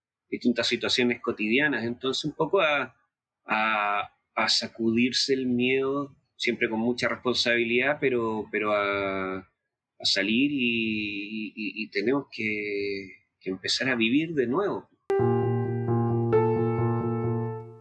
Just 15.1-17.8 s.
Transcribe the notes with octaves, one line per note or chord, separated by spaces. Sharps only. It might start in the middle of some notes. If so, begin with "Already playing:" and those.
Already playing: G4
A#2
A#2
A#2
A#2
A#2
A#2 A4
A#2
A#2
A#2
A#2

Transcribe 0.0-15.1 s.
distintas situaciones cotidianas. Entonces, un poco a, a, sacudirse el miedo, siempre con mucha responsabilidad, pero, pero a salir y, tenemos que, empezar a vivir de nuevo.